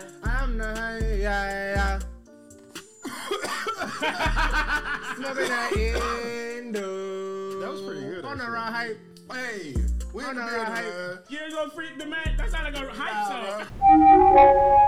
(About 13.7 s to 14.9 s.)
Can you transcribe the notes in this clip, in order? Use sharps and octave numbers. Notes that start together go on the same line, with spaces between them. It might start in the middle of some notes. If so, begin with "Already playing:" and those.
G5
D#4
G5
F#4
G#5
G5
C#5 G#5
C#5